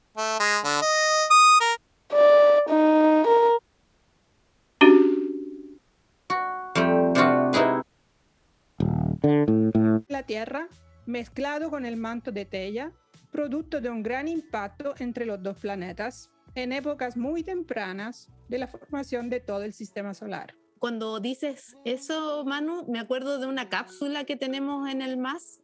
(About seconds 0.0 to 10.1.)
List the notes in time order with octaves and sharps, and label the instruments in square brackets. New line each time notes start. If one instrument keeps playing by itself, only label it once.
[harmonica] A3
G#3
D3
D#5
D#6
A#4
[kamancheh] D5
D#4
A#4
[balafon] C#4 D4 F#4 G4
[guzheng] F#4
F2 G3 A3 G5
C3 D4 F4 F#4
C3 D#4 E4 G#4 B4
[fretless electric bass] D#1
D3
A2
A2